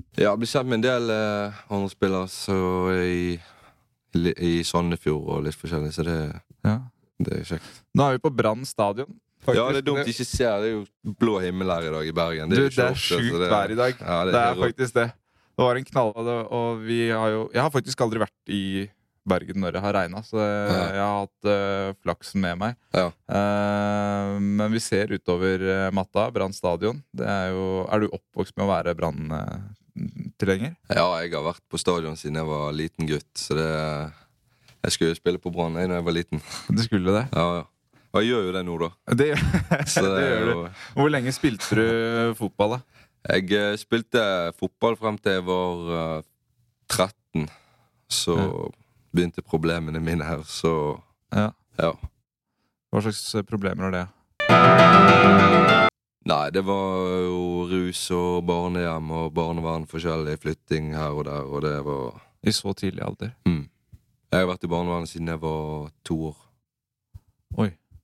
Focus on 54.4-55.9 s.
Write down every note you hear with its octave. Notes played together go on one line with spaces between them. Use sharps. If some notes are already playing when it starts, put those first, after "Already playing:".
Already playing: D5
F3 B3 E4
C3
F3 B3 E4
G2 E5
F3 B3
G2
F3 B3
D3 E5
A3 C4 F5